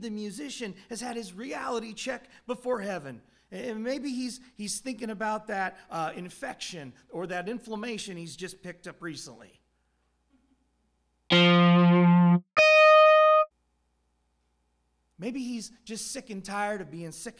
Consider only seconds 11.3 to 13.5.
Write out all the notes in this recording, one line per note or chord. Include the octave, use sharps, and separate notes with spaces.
F3
D#5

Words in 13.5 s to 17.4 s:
Maybe he's just sick and tired of being sick